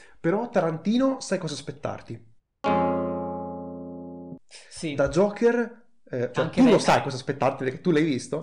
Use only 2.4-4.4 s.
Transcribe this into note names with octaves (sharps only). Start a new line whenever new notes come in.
F2 G#3 C#4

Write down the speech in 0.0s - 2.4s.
Però Tarantino sai cosa aspettarti.